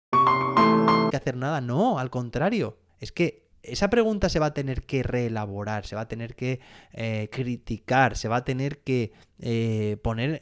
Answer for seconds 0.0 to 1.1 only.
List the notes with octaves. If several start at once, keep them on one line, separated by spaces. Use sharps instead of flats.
C3 C#6
C6
C#6
E3 A3 C6
C6